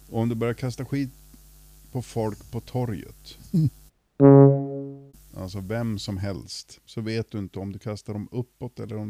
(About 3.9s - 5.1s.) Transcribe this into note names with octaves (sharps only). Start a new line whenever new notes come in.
C#3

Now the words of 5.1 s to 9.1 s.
Alltså vem som helst, så vet du inte om du kastar dem uppåt eller om